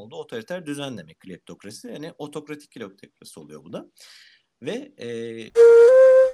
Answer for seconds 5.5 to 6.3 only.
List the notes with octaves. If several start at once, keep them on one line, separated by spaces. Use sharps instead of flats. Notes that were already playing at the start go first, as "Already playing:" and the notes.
A#4
C5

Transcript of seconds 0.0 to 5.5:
olduğu otoriter düzen demek kleptokrasi. Yani otokratik kleptokrasi oluyor bu da. Ve e,